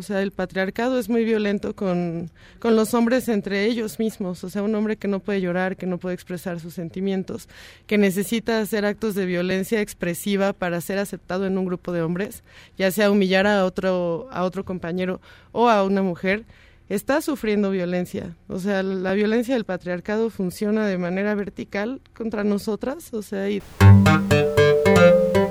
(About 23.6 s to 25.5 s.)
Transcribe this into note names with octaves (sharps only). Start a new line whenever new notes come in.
G2
D#3
D3
D3
G3
F3
G3